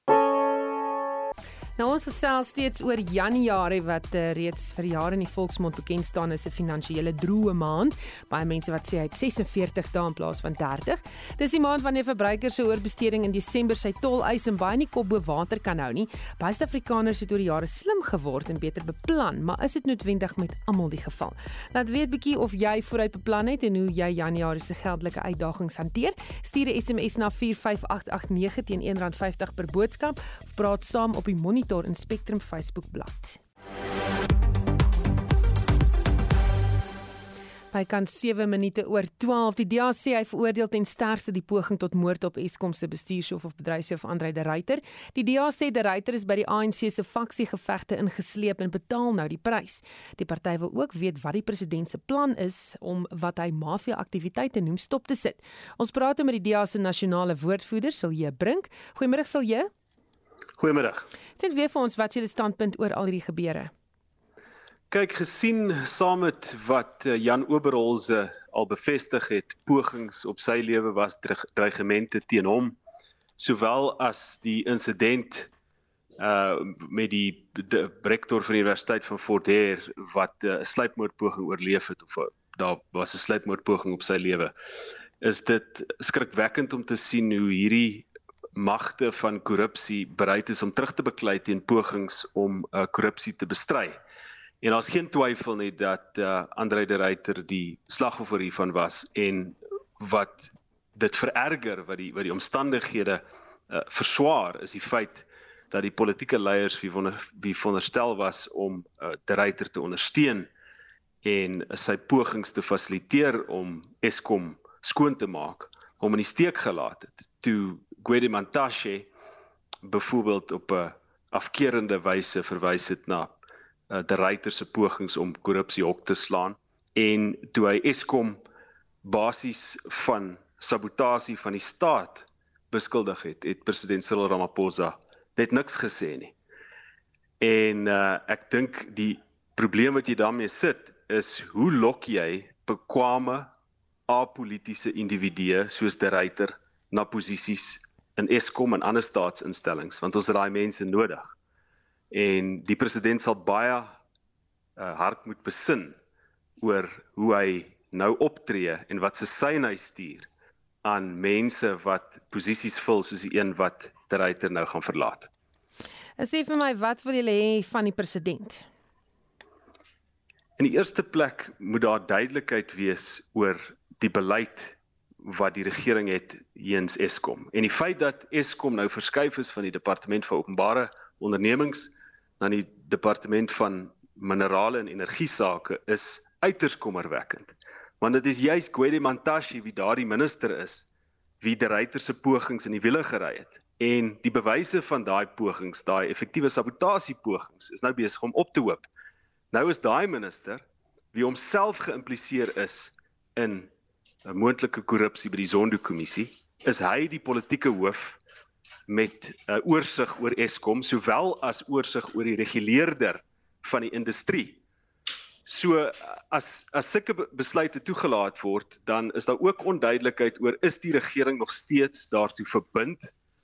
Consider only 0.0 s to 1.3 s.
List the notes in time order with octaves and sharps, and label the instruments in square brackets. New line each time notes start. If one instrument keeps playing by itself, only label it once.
[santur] C#4 A4 C#5 D#5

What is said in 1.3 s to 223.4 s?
Nou ons gesels steeds oor Januarie wat uh, reeds vir jare in die volksmond bekend staan as 'n finansiële droë maand. Baie mense wat sê hy het 46 dae in plaas van 30. Dis die maand wanneer verbruikers se oorbesteding in Desember sy tol eis en baie nie kop bo water kan hou nie. Baie Suid-Afrikaners het oor die jare slim geword en beter beplan, maar is dit noodwendig met almal die geval? Laat weet bietjie of jy vooruit beplan het en hoe jy Januarie se geldelike uitdagings hanteer. Stuur 'n SMS na 45889 teen R1.50 per boodskap of praat saam op die monitor monitor in Spectrum Facebook bladsy. By kan 7 minute oor 12 die DA sê hy veroordeel ten sterkste die poging tot moord op Eskom se bestuurshoof of bedryfshoof Andrei de Ruyter. Die DA sê de Ruyter is by die ANC se faksiegevegte ingesleep en betaal nou die prys. Die party wil ook weet wat die president se plan is om wat hy mafia aktiwiteite noem stop te sit. Ons praat met die DA se nasionale woordvoerder Silje Brink. Goeiemôre Silje. Goeiemiddag. Sê weer vir ons wat julle standpunt oor al hierdie gebeure. Kyk, gesien saam met wat eh, Jan Oberholze al bevestig het, pogings op sy lewe was dreigemente teen hom, sowel as die insident uh met die, die rektor van die Universiteit van Fort Hare wat eh, 'n uh, sluipmoordpoging oorleef het of daar was 'n sluipmoordpoging op sy lewe. Is dit skrikwekkend om te sien hoe hierdie magte van korrupsie bereid is om terug te beklei teen pogings om uh, korrupsie te bestry. En daar's geen twyfel nie dat uh, Andre de Ruyter die slagoffer hiervan was en wat dit vererger wat die wat die omstandighede uh, verswaar is die feit dat die politieke leiers wie wonder wie veronderstel was om uh, de Ruyter te ondersteun en uh, sy pogings te fasiliteer om Eskom skoon te maak hom in die steek gelaat het toe Gwede Mantashe byvoorbeeld op 'n afkerende wyse verwys het na uh, die ryter se pogings om korrupsie hok te slaan en toe hy Eskom basies van sabotasie van die staat beskuldig het, het president Cyril Ramaphosa net niks gesê nie. En uh, ek dink die probleem wat jy daarmee sit is hoe lok jy bekwame apolitiese individue soos die ryter na posisies in Eskom en ander staatsinstellings want ons het daai mense nodig. En die president sal baie uh, hard moet besin oor hoe hy nou optree en wat se sein hy stuur aan mense wat posisies vul soos die een wat Terreiter nou gaan verlaat. Sê vir my wat wil julle hê van die president? In die eerste plek moet daar duidelikheid wees oor die beleid wat die regering het heens Eskom. En die feit dat Eskom nou verskuif is van die departement van openbare ondernemings na die departement van minerale en energie sake is uiters kommerwekkend. Want dit is juis Gwede Mantashe wie daardie minister is wie die ryter se pogings in die wiele gery het. En die bewyse van daai pogings, daai effektiewe sabotasie pogings is nou besig om op te hoop. Nou is daai minister wie homself geïmpliseer is in moontlike korrupsie by die Zondo-kommissie, is hy die politieke hoof met 'n uh, oorsig oor Eskom sowel as oorsig oor die reguleerder van die industrie. So as as sulke besluite toegelaat word, dan is daar ook onduidelikheid oor is die regering nog steeds daartoe verbind